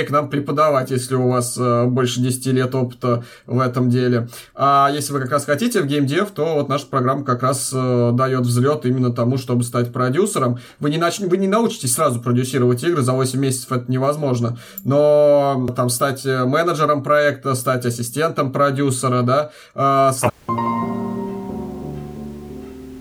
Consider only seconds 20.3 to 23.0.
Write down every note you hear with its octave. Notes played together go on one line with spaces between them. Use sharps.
A#2 C6
A#5
C6
C2
C3
D2
D3
D2
C3